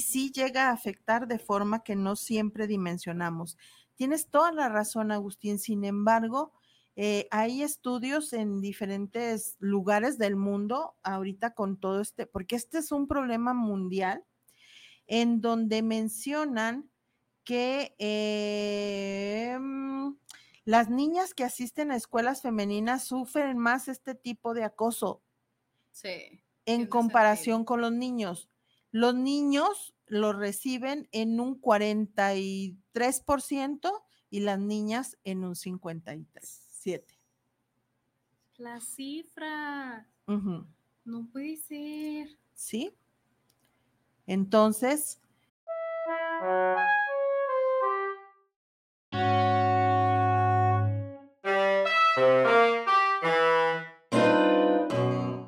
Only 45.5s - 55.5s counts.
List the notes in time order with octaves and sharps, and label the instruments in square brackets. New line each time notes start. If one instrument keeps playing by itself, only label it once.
[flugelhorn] E5
E4
F#3
G#5
C#5
C5
G4
[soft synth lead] G#2 [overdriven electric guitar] C#4 [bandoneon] F#4
[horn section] G3
E5
C3
A#3
G4
E3
[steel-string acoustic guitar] G3 C4 D4 D#4 F4 B4
F#2 B2